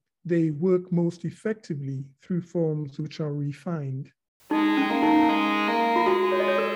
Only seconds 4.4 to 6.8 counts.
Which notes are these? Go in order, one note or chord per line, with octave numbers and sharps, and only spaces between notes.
G#3 D#4
C#4
A#3
D#4
G#3
A#3
F4
G#3 F#4
C#5
D#5
C#5
A#4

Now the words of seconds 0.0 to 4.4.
they work most effectively through forms which are refined